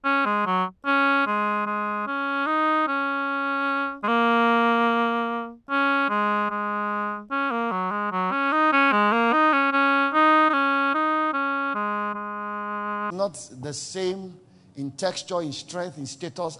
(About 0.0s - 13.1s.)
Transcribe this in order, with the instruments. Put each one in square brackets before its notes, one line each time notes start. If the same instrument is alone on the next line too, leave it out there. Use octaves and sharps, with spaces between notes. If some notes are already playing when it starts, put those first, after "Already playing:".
[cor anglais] C#4
G#3
F#3
C#4
G#3
G#3
C#4
D#4
C#4
G#3
A#3
C#4
G#3
G#3
C#4
A#3
F#3
G#3
F#3
C#4
D#4
C#4
G#3
A#3
D#4
C#4
C#4
D#4
D#4
C#4
D#4
C#4
G#3
G#3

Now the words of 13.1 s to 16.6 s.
not the same in texture in strength in status